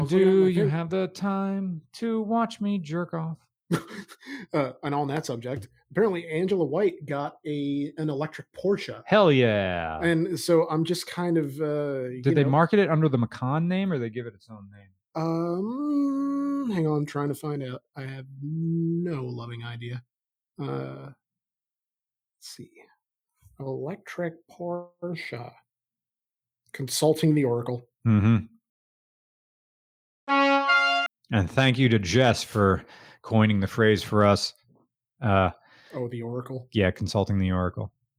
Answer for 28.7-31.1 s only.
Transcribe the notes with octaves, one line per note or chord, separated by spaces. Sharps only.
C#4
F5